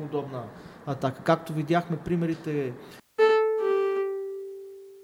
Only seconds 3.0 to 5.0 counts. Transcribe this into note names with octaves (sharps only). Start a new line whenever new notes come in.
A4
G4